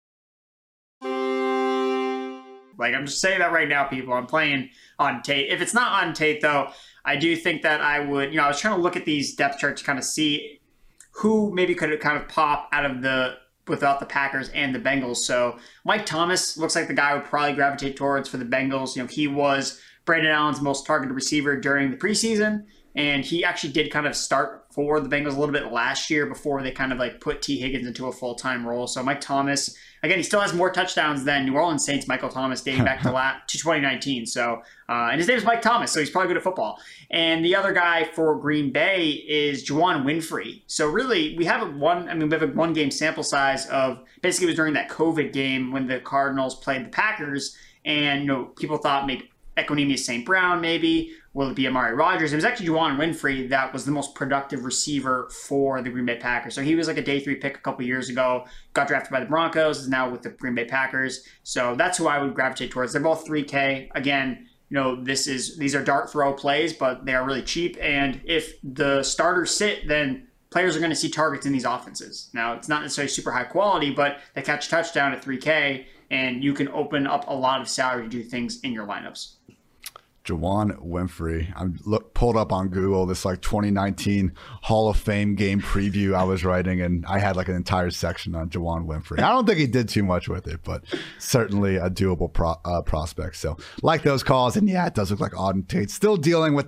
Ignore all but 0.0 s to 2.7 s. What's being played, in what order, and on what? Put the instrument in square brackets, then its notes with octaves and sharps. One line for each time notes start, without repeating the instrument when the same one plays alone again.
[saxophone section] C4 G4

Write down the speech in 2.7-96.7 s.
Like I'm just saying that right now, people. I'm playing Auden Tate. If it's not Auden Tate, though, I do think that I would. You know, I was trying to look at these depth charts to kind of see who maybe could kind of pop out of the without the Packers and the Bengals. So Mike Thomas looks like the guy would probably gravitate towards for the Bengals. You know, he was Brandon Allen's most targeted receiver during the preseason. And he actually did kind of start for the Bengals a little bit last year before they kind of like put Tee Higgins into a full time role. So Mike Thomas, again, he still has more touchdowns than New Orleans Saints Michael Thomas dating back to, la- to 2019. So, uh, and his name is Mike Thomas, so he's probably good at football. And the other guy for Green Bay is Juwann Winfree. So really, we have a one. I mean, we have a one game sample size of basically it was during that COVID game when the Cardinals played the Packers, and you know people thought maybe Equanimeous St. Brown, maybe. Will it be Amari Rogers? It was actually Juwann Winfree that was the most productive receiver for the Green Bay Packers. So he was like a day three pick a couple years ago, got drafted by the Broncos, is now with the Green Bay Packers. So that's who I would gravitate towards. They're both 3K. Again, you know, this is these are dart throw plays, but they are really cheap. And if the starters sit, then players are going to see targets in these offenses. Now, it's not necessarily super high quality, but they catch touchdown at 3K, and you can open up a lot of salary to do things in your lineups. Juwann Winfree. I'm look, pulled up on Google this like 2019 Hall of Fame game preview I was writing, and I had like an entire section on Juwann Winfree. I don't think he did too much with it, but certainly a doable pro, uh, prospect. So like those calls, and yeah, it does look like Auden Tate still dealing with